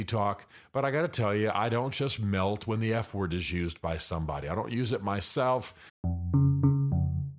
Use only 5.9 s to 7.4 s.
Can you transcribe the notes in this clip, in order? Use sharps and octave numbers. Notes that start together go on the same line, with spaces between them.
F2
C#3
C#3
F2